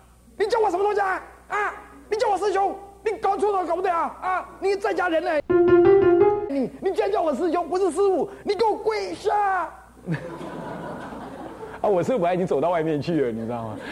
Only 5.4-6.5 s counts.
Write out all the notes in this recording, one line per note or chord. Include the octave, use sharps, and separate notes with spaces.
F4
F4
G4
F4
G#4